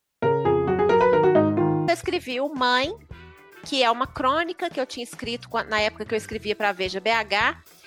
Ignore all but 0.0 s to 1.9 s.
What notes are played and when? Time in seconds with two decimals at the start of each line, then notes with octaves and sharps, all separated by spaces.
0.22 C#3 A#4
0.45 F2 G#4
0.67 F#3 F#4
0.79 G#4
0.89 F#3 A#4
1.01 B4
1.12 D#3 A#4
1.23 F#4
1.35 G#2 D#4
1.57 D#3 F4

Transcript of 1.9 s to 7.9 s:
eu escrevi o Mãe, que é uma crônica que eu tinha escrito na época que eu escrevia para a Veja BH,